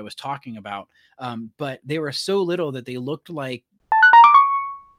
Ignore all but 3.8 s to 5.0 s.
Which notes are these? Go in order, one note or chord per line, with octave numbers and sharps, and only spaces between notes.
A5
F#6
A#5
D6
C#6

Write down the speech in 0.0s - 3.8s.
was talking about. Um, but they were so little that they looked like